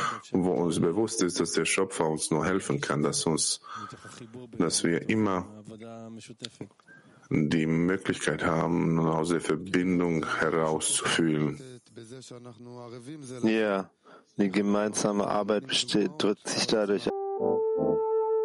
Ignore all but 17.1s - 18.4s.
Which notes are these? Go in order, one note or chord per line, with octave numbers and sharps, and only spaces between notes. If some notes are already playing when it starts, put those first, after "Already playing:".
Already playing: G4
A2 G3 B3 A4
E2 D#3 A3 C4